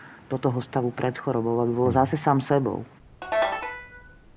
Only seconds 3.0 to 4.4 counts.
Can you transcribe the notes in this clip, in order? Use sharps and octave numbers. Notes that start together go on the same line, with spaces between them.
F#4
A3
G3
A4
B4